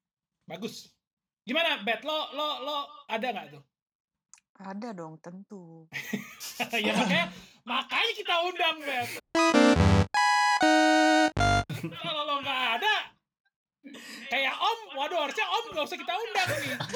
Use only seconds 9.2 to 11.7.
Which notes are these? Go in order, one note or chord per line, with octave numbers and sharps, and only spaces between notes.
E4 B5 D#6
A#3 C4 D4
E2 G2
G#5 B5
D#4 F#5
G1 F5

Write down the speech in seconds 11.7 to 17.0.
Kalau lo nggak ada, kayak Om, waduh harusnya Om nggak usah kita undang nih.